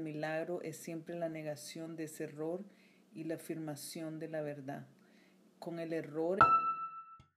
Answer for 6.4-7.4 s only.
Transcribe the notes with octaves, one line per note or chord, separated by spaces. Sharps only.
E6